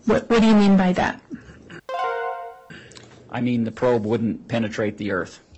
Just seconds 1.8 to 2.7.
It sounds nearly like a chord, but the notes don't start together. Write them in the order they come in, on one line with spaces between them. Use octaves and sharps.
C5 F5 F#5 A#4